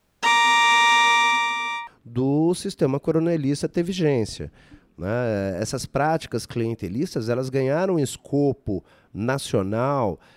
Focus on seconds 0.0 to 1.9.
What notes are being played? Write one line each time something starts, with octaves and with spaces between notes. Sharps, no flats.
A#5 D6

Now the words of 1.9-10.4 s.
do sistema coronelista ter vigência. Né? Essas práticas clientelistas elas ganharam escopo nacional